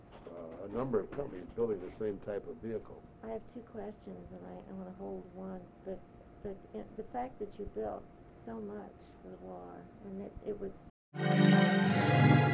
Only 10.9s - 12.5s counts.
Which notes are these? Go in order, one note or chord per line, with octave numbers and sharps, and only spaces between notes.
D3 F3 G3 F#5 G6 A#6
G#2 B2 D3 F5 G#5 B6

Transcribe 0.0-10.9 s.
uh, a number of companies building the same type of vehicle. I have two questions, and I, I want to hold one, but, but i the fact that you built so much for the war, and it, it was